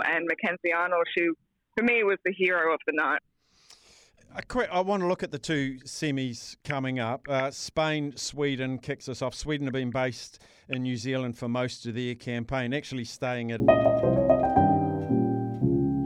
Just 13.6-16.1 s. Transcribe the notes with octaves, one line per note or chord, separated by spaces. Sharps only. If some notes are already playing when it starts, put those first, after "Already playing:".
Already playing: C2 A#2 G#3 C#4
D#5
D#5
C2 C3 F3 C5
C#5
D#5
G5
G2 D#3 G3 C#4 G5
A#2 G3 C#4
C#2 C#3 F3